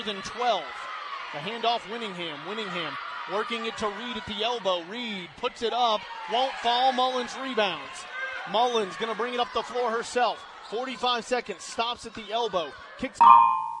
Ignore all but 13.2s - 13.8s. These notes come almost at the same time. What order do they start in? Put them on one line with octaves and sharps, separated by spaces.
A#5 D6 C6 A5